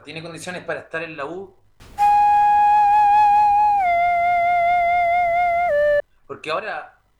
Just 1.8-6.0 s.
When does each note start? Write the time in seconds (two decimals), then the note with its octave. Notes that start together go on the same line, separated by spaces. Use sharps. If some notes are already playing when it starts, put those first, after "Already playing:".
1.99 G#5
3.84 F5
5.70 D5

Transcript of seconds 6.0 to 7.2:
Porque ahora,